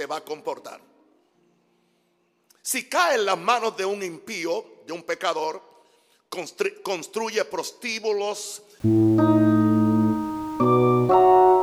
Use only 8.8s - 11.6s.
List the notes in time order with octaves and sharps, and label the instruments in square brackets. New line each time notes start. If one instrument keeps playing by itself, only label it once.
[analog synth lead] A2
[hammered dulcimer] D#4
[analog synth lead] B2 [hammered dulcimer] D5 D6
[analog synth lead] F#4 [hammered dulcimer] C#5 E5 A#5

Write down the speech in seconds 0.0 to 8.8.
va a comportar. Si cae en las manos de un impío, de un pecador, construye prostíbulos,